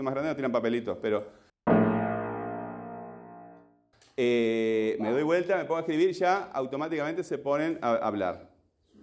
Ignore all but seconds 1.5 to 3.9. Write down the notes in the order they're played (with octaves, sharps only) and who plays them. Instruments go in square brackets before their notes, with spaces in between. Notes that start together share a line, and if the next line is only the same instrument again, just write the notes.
[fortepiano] A#1 A2